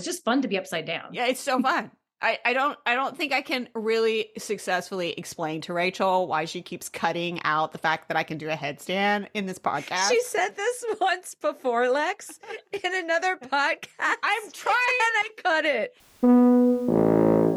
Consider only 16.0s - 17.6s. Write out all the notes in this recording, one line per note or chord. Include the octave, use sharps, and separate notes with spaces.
B3
A1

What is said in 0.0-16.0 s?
It's just fun to be upside down. Yeah, it's so fun. I, I don't I don't think I can really successfully explain to Rachel why she keeps cutting out the fact that I can do a headstand in this podcast. She said this once before, Lex, in another podcast. I'm trying and I cut it